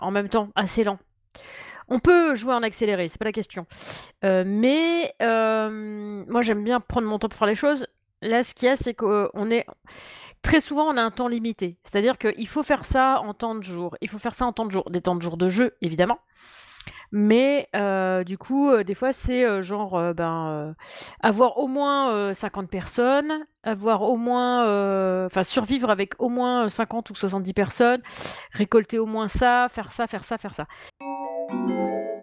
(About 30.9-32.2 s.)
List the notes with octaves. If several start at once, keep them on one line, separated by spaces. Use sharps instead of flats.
C#4 C#5 G5 A#5
B4 E5
G3 A#3 B3 C#4 F4 F#4
G3 E4 G#4 C5 G5 A5
G#4 A4 C#5 E5